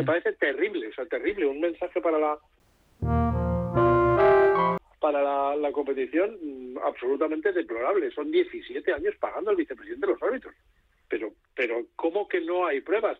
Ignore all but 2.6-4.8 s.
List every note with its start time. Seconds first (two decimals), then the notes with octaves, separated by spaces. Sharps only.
3.02 D#2 A#2 A#3
3.32 F3
3.74 C#2 B2 F4 D5
4.17 G4 D#5 E5 G#5
4.55 F3 B5 C#6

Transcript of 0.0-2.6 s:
Me parece terrible, o sea, terrible. Un mensaje para la